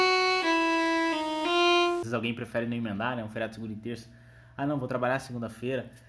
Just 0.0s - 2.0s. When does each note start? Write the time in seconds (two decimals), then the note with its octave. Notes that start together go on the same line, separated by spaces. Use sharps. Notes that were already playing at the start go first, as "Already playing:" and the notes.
Already playing: F#4
0.44 E4
1.12 D#4
1.45 F4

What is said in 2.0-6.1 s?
vezes alguém prefere não emendar, né? Um feriado segunda e terça. Ah, não, vou trabalhar segunda-feira.